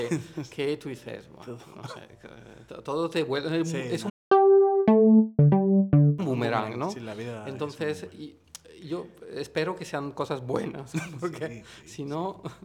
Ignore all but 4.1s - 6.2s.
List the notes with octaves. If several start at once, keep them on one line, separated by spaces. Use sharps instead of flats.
G4
A3
D3
G3
D3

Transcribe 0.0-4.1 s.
que, que tú dices, bueno, no sé, que, eh, todo te vuelve, es, Sí, es no,